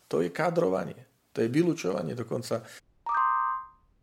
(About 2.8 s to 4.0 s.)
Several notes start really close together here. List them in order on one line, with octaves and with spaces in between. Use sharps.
A#5 D6 D#6 G6 C6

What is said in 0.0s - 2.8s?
To je kádrovanie. To je vylúčovanie. Dokonca